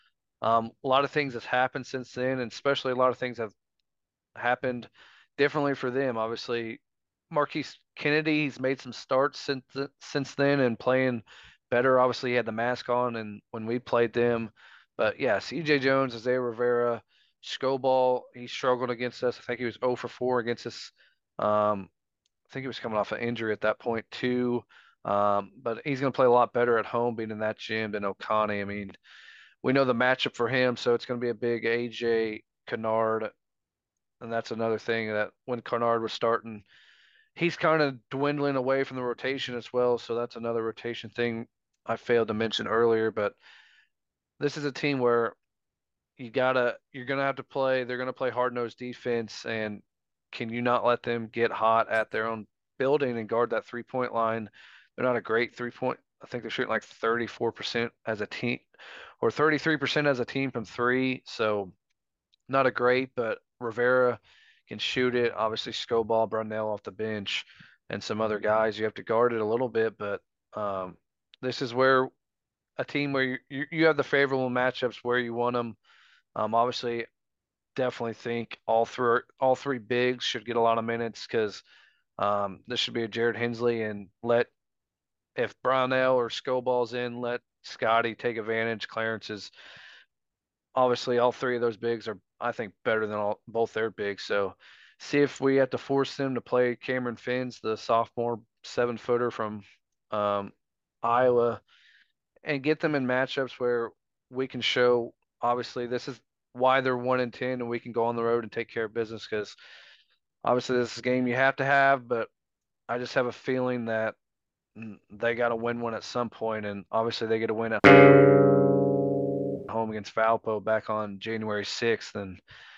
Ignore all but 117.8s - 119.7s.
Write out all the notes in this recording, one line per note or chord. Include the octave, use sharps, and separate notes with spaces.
G2 C#3